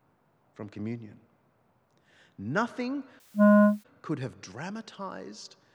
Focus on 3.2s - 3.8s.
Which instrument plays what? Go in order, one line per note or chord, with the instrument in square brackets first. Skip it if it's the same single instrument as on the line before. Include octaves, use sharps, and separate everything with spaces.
[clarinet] G#3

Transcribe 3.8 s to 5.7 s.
could have dramatized